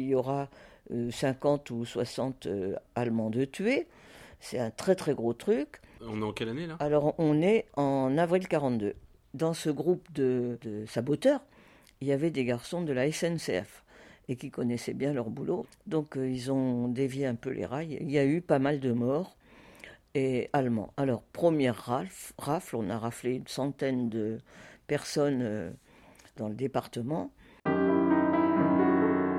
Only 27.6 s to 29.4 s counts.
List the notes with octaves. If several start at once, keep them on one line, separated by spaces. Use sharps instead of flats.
F#2 D#3 G4
E4
D#4
E4
F#2 D#3
F#4
A4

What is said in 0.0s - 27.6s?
y aura 50 euh, ou 60 euh, Allemands de tués. C'est un très très gros truc. On est en quelle année là? Alors on est en avril 42. Dans ce groupe de, saboteurs, il y avait des garçons de la SNCF et qui connaissaient bien leur boulot. Donc euh, ils ont dévié un peu les rails. Il y a eu pas mal de morts et allemands. Alors, première rafle, on a raflé une centaine de personnes euh, dans le département,